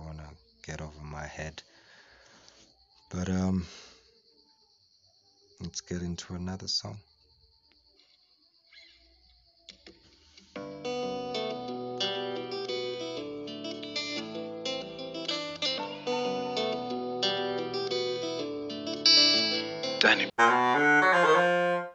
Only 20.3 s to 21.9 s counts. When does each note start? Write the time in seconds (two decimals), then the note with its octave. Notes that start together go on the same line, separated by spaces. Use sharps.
20.39 A#2
20.49 B2
20.75 D3
21.02 F#3
21.13 F3
21.24 D#3
21.35 F3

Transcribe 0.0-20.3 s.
want to get over my head. But um let's get into another song. Danny